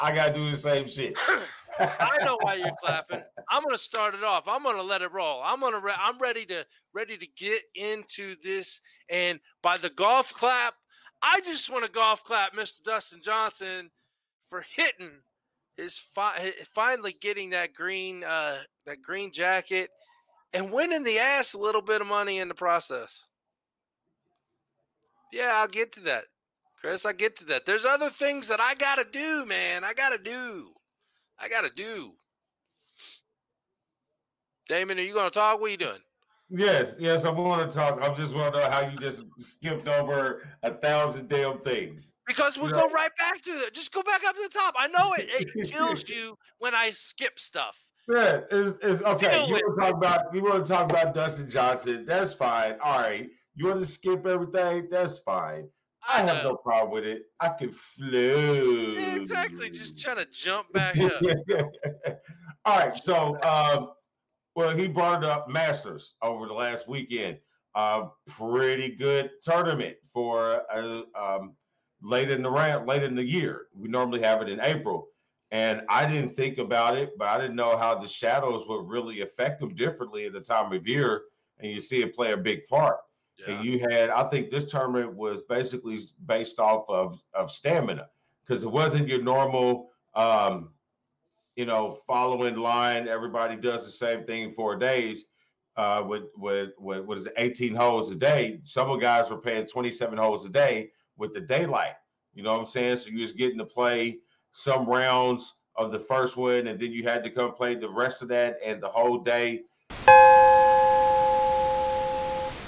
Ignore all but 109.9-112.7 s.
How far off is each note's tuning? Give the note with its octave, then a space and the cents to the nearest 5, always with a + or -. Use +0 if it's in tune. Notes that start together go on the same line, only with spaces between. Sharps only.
C5 +0 G#5 +30